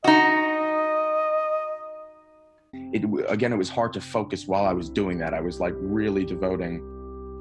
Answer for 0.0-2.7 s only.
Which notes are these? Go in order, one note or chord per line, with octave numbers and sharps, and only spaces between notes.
D#4 F#4 D#5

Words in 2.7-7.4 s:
it again, it was hard to focus while I was doing that. I was like really devoting